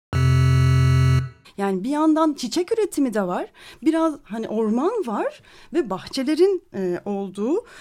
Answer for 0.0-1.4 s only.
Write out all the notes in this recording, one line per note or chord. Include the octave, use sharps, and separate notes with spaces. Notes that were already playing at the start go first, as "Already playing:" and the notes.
F2 C3